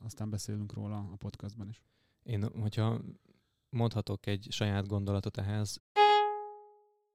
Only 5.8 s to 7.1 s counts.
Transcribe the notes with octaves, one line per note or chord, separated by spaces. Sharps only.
G#4